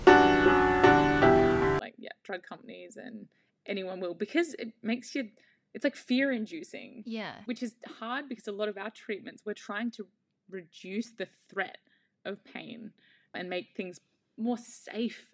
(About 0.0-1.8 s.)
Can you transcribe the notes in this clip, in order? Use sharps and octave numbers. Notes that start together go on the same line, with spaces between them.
F#2 E3 G3 D4 F#4
F#2 F#3
E2 D3 G3 D4 F#4
E2 B2 G3 E4 G4
D3 G3